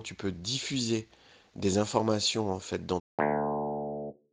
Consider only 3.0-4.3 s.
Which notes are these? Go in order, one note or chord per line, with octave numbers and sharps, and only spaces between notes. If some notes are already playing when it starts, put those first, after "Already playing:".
D2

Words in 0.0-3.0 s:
tu peux diffuser des informations, en fait, dans